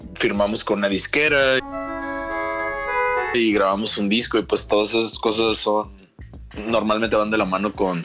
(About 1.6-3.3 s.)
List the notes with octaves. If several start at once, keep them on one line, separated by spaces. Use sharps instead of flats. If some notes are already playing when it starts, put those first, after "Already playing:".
Already playing: C#4
E5
E4
C#5
G#4 C#5
C#5
G#4
B4
F#4 A4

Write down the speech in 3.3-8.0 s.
y grabamos un disco y pues todas esas cosas son normalmente van de la mano con